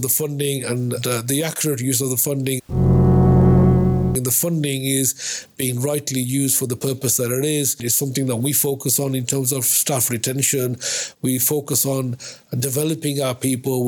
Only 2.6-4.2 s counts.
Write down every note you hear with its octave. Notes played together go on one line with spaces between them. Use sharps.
F1 F#3